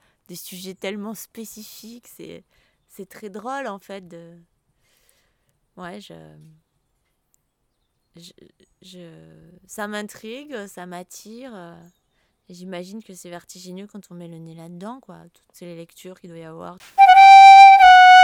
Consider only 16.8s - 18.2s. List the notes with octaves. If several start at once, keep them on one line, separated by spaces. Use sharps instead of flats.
G5
F#5
G5
G5
F#5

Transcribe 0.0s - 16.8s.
des sujets tellement spécifiques. C'est, très drôle en fait. De... Ouais, je... Je, ça m'intrigue, ça m'attire. Et j'imagine que c'est vertigineux quand on met le nez là-dedans, quoi. Toutes les lectures qu'il doit y avoir,